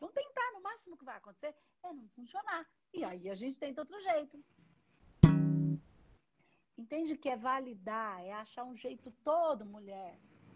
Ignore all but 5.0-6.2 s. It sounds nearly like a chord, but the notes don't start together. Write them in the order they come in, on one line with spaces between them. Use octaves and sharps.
D#3 C#4 F#3